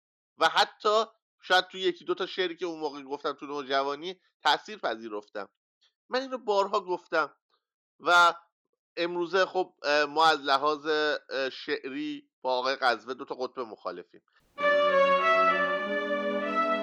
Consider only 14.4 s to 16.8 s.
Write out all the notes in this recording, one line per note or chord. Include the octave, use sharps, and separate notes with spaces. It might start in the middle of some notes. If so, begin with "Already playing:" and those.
F#3 C#4 D5
C#5
E5
D5
G#3 B3 D4
E5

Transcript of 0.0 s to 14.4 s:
و حتی شاید توی یکی دو تا شعری که اون موقع گفتم تو نوجوانی تاثیر پذیرفتم. من این رو بارها گفتم. و امروزه خب ما از لحاظ شعری با آقای قزوه دو تا قطب مخالفیم.